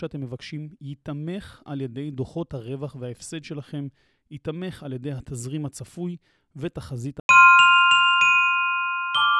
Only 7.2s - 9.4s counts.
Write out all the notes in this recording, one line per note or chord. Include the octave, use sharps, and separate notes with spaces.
C6 F6 D#7
F7
F7
D#7
A5 D6 F6 G7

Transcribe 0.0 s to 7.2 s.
שאתם מבקשים ייתמך על ידי דוחות הרווח וההפסד שלכם, ייתמך על ידי התזרים הצפוי ותחזית